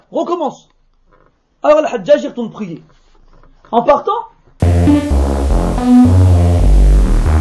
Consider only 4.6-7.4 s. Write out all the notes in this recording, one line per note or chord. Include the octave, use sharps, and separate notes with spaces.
F2
D4
C#2
F1
B3
F#2
F2
G1
D#1
D#2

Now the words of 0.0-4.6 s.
Recommence. Alors le Hajjaj, il retourne prier. En partant,